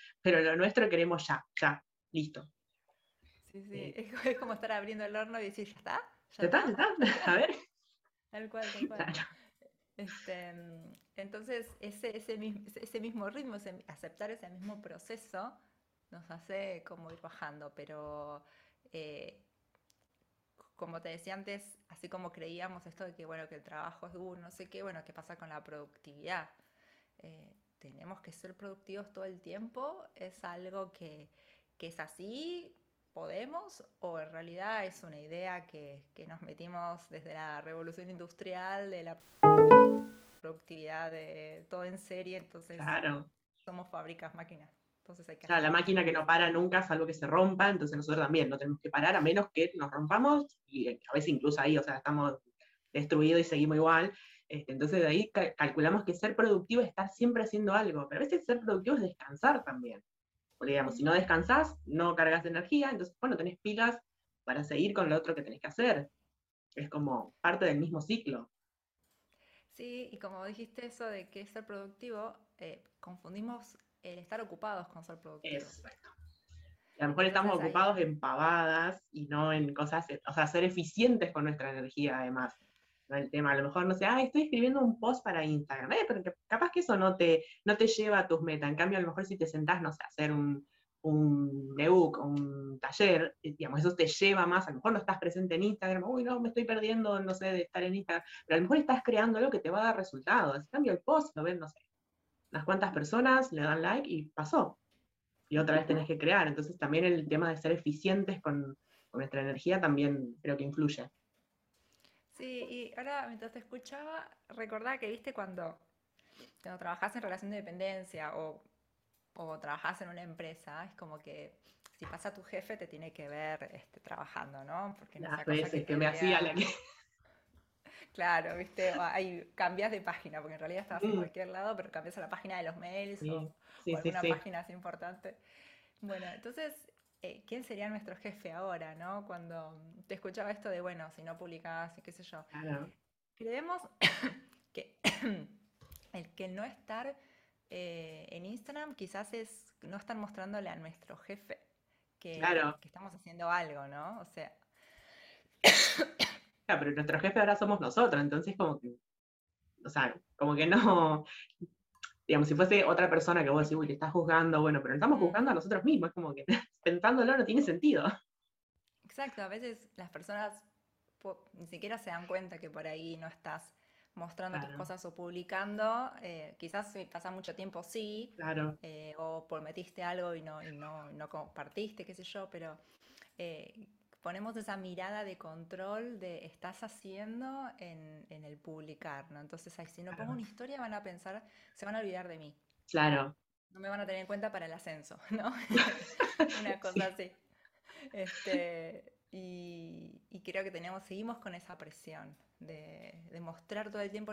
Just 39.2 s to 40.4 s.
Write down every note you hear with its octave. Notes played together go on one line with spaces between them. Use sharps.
D#3 G#4
A4
A3 C#4 B4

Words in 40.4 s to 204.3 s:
productividad, de todo en serie? Entonces, somos fábricas, máquinas. Entonces hay que la máquina que no para nunca, salvo que se rompa, entonces nosotros también no tenemos que parar a menos que nos rompamos, y a veces incluso ahí, o sea, estamos destruidos y seguimos igual. Este, entonces de ahí calculamos que ser productivo es estar siempre haciendo algo, pero a veces ser productivo es descansar también. Porque digamos, si no descansás, no cargas energía, entonces, bueno, tenés pilas para seguir con lo otro que tenés que hacer. Es como parte del mismo ciclo. Sí, y como dijiste eso de que ser productivo, eh, confundimos el estar ocupados con ser productivos. Exacto. a lo mejor estamos ocupados en pavadas y no en cosas, o sea, ser eficientes con nuestra energía además. ¿no? El tema, a lo mejor no sé, ah, estoy escribiendo un post para Instagram, eh, pero capaz que eso no te, no te lleva a tus metas. En cambio, a lo mejor si te sentás, no sé, a hacer un, un ebook, un taller, eh, digamos, eso te lleva más, a lo mejor no estás presente en Instagram, uy, no, me estoy perdiendo, no sé, de estar en Instagram, pero a lo mejor estás creando algo que te va a dar resultados. En cambio, el post lo ven, no sé, unas cuantas personas le dan like y pasó. Y otra vez tenés que crear. Entonces también el tema de ser eficientes con, nuestra energía también creo que influye. Sí, y ahora mientras te escuchaba, recordaba que viste cuando, cuando trabajás en relación de dependencia o, o trabajás en una empresa, es como que si pasa tu jefe te tiene que ver este, trabajando, ¿no? Porque no Las veces que, me hacía la que... Claro, viste, hay, cambias de página, porque en realidad estabas en mm. cualquier lado, pero cambias a la página de los mails o, alguna página así importante. Bueno, entonces, eh, ¿quién sería nuestro jefe ahora, no? Cuando te escuchaba esto de, bueno, si no publicas y qué sé yo. Creemos que, el que no estar eh, en Instagram quizás es no estar mostrándole a nuestro jefe que, que estamos haciendo algo, ¿no? O sea... Claro, pero nuestro jefe ahora somos nosotros, entonces como que, o sea, como que no, digamos, si fuese otra persona que vos decís, uy, te estás juzgando, bueno, pero estamos juzgando a nosotros mismos, es como que pensándolo no tiene sentido. Exacto, a veces las personas ni siquiera se dan cuenta que por ahí no estás mostrando tus cosas o publicando. Eh, quizás si pasa mucho tiempo sí, claro. Eh, o prometiste algo y no, y no, no compartiste, qué sé yo, pero eh, ponemos esa mirada de control de estás haciendo en, en el publicar, ¿no? Entonces, si no pongo una historia van a pensar, se van a olvidar de mí. Claro. No me van a tener en cuenta para el ascenso, ¿no? una cosa así. Este, y, creo que tenemos, seguimos con esa presión de, de, mostrar todo el tiempo